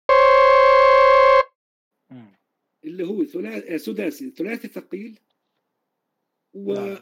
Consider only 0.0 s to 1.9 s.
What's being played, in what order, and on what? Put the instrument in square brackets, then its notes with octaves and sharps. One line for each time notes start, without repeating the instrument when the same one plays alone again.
[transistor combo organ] C5 C#5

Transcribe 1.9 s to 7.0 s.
مم. اللي هو ثلاثي سداسي ثلاثي ثقيل نعم.